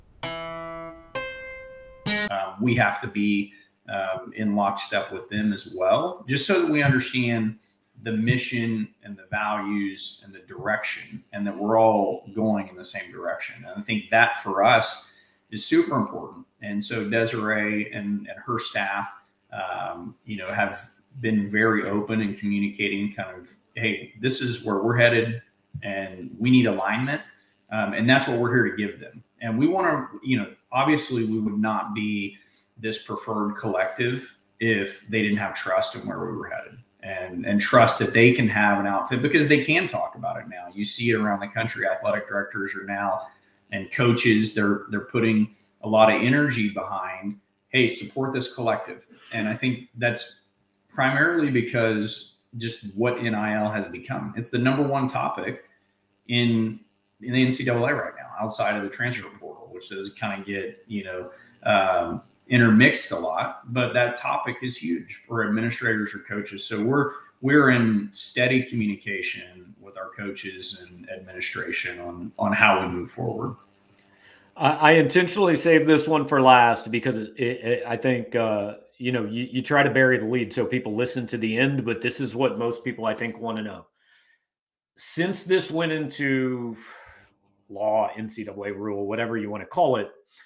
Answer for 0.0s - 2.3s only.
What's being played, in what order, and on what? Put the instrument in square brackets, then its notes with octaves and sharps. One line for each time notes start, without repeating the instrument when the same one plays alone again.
[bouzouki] E3
C5
[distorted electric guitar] G#3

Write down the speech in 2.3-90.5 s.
Um, we have to be um, in lockstep with them as well, just so that we understand the mission and the values and the direction, and that we're all going in the same direction. And I think that for us is super important. And so Desiree and, and her staff, um, you know, have been very open and communicating kind of, hey, this is where we're headed, and we need alignment, um, and that's what we're here to give them. And we want to, you know, obviously we would not be this preferred collective if they didn't have trust in where we were headed and and trust that they can have an outfit because they can talk about it now. You see it around the country. Athletic directors are now and coaches they're they're putting a lot of energy behind. Hey, support this collective, and I think that's primarily because just what NIL has become. It's the number one topic in in the NCAA right now, outside of the transfer portal, which does kind of get you know um, intermixed a lot, but that topic is huge for administrators or coaches. So we're we're in steady communication with our coaches and administration on on how we move forward. I, intentionally saved this one for last because it, it, I think uh, you know you, you try to bury the lead so people listen to the end, but this is what most people I think want to know. Since this went into law, NCAA rule, whatever you want to call it,